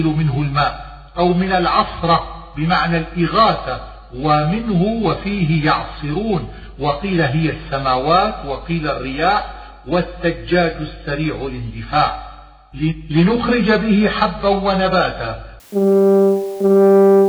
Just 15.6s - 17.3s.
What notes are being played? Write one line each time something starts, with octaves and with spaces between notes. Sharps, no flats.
G3
G3